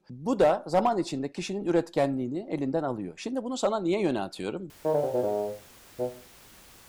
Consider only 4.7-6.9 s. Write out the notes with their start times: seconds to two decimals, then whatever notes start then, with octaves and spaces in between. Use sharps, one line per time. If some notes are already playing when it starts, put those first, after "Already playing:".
4.84 D#3
4.94 D3
5.03 C3
5.13 B2
5.22 G#2
5.99 B2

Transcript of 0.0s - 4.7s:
Bu da zaman içinde kişinin üretkenliğini elinden alıyor. Şimdi bunu sana niye yöneltiyorum?